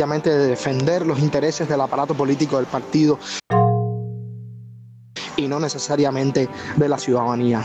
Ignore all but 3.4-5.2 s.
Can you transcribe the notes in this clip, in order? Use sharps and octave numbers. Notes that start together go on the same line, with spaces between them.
A#2 F#3 G#4 F5 F#5 C6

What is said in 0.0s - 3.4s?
de defender los intereses del aparato político del partido